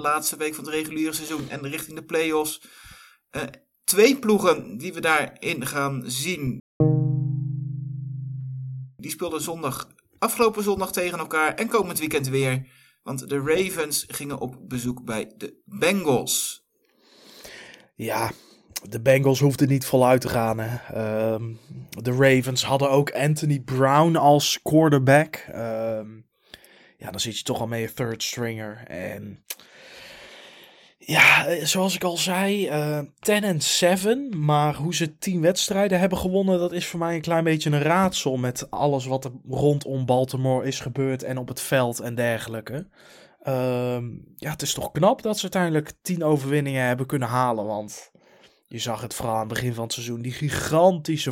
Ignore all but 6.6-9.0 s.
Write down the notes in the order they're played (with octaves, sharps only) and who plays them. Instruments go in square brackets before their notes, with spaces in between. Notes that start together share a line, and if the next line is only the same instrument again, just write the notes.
[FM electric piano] C3 [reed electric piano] D#3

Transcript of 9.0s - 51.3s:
die speelden zondag, afgelopen zondag tegen elkaar en komend weekend weer. Want de Ravens gingen op bezoek bij de Bengals. Ja, de Bengals hoefden niet voluit te gaan. Hè. Um, de Ravens hadden ook Anthony Brown als quarterback. Um, ja, dan zit je toch al mee een third stringer. En ja, zoals ik al zei, uh, 10 en 7. Maar hoe ze 10 wedstrijden hebben gewonnen, dat is voor mij een klein beetje een raadsel. Met alles wat er rondom Baltimore is gebeurd en op het veld en dergelijke. Um, ja, het is toch knap dat ze uiteindelijk 10 overwinningen hebben kunnen halen. Want je zag het vooral aan het begin van het seizoen. Die gigantische